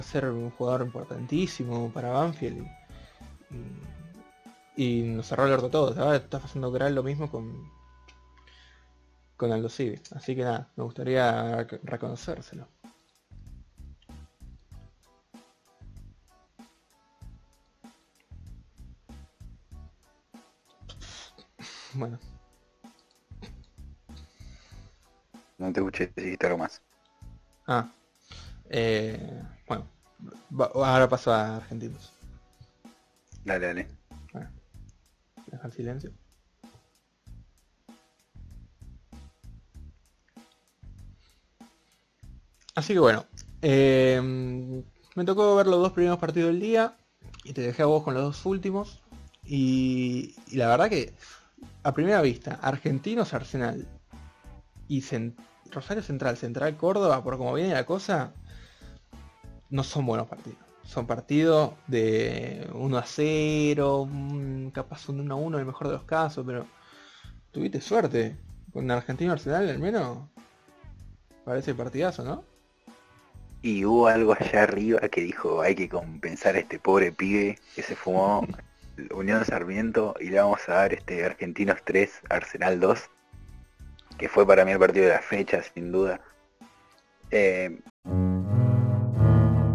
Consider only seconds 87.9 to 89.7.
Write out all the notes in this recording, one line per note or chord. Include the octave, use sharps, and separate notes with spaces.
F#2
G#2 B2
D#2 A2